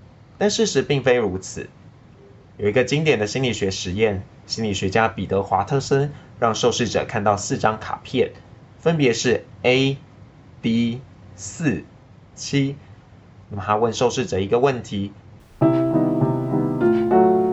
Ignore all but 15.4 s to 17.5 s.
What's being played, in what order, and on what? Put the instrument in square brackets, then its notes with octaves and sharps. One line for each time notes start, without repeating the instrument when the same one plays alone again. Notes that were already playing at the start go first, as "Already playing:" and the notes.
[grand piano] C3 [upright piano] E4
[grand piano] D#3 G3 B3 D#4
C3
D#3 G3 B3 D#4
[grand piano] A2 [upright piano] F4
[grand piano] F#3 A3 [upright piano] F#4